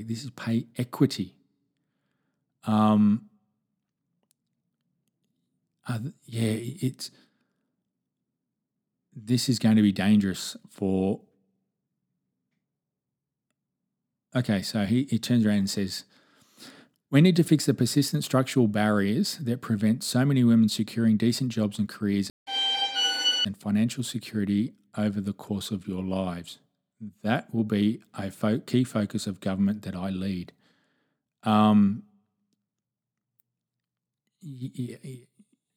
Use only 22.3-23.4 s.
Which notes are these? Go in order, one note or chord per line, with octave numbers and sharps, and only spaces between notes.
G5
F#6